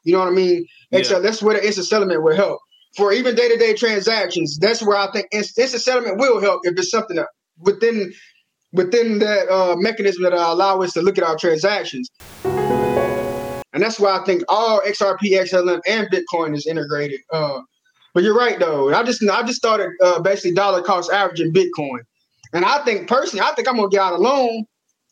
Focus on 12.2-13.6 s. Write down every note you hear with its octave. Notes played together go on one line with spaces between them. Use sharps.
C#2 F#4
G#4
B2 B4
B4
C#5